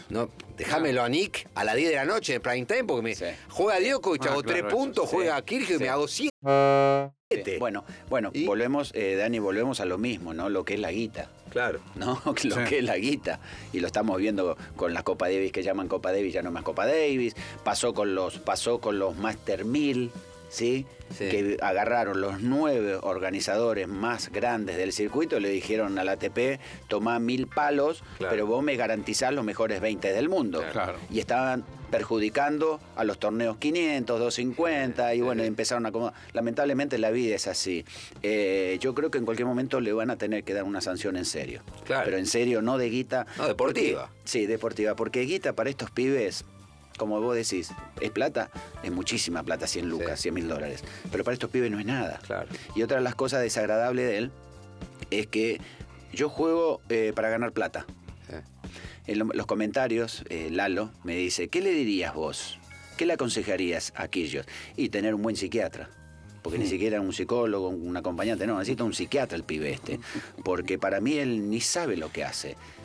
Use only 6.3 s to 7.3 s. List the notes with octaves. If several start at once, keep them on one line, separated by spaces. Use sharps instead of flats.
C#3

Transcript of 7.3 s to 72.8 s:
7. Bueno, bueno, ¿Y? volvemos, eh, Dani, volvemos a lo mismo, ¿no? Lo que es la guita. claro. ¿no? Lo Sí. que es la guita. Y lo estamos viendo con la Copa Davis que llaman Copa Davis, ya no más Copa Davis. Pasó con los, pasó con los Master 1000, ¿sí? Sí. Que agarraron los nueve organizadores más grandes del circuito le dijeron al ATP, tomá mil palos, Claro. pero vos me garantizás los mejores 20 del mundo. Claro. Y estaban perjudicando a los torneos 500, 250 y bueno, empezaron a acomodar. Lamentablemente la vida es así. Eh, yo creo que en cualquier momento le van a tener que dar una sanción en serio. Claro. Pero en serio, no de guita. No, deportiva. Porque- sí, deportiva. Porque guita para estos pibes, como vos decís, es plata, es muchísima plata, 100 lucas, Sí. 100 mil dólares. Pero para estos pibes no es nada. Claro. Y otra de las cosas desagradables de él es que yo juego eh, para ganar plata. Sí. En lo- los comentarios, eh, Lalo me dice, ¿qué le dirías vos? ¿Qué le aconsejarías a Kirgios? Y tener un buen psiquiatra. Porque ni siquiera un psicólogo, un acompañante, no, necesita un psiquiatra el pibe este. Porque para mí él ni sabe lo que hace.